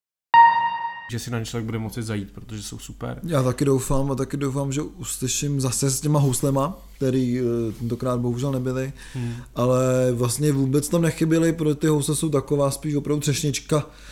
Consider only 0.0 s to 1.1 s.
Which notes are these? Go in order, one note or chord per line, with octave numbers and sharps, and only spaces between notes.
A#5